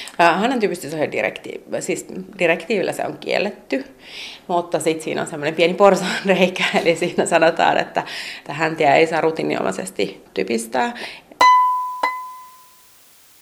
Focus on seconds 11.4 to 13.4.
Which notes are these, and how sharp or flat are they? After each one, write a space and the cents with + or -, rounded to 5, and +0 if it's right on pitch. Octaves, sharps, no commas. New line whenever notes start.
B5 +25
B5 +40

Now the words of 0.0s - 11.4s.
Hänen typistys on direktiivi, siis direktiivillä se on kielletty, mutta sitten siinä on semmoinen pieni porsaanreikä, eli siinä sanotaan, että häntiä ei saa rutiininomaisesti typistää,